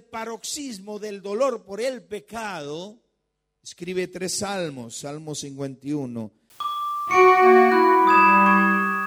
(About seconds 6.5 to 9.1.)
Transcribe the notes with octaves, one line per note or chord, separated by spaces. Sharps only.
D6
F#4 C#6 C#7 D7
A#3
E4 F#6
G3 D#6 G#6 E7
C#6 G#6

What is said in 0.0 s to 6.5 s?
paroxismo del dolor por el pecado, escribe tres salmos. Salmo 51,